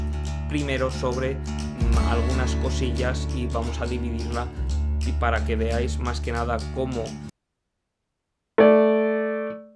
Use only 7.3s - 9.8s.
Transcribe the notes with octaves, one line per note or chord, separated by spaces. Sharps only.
A3 D5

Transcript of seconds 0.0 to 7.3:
primero sobre mm, algunas cosillas y vamos a dividirla y para que veáis más que nada cómo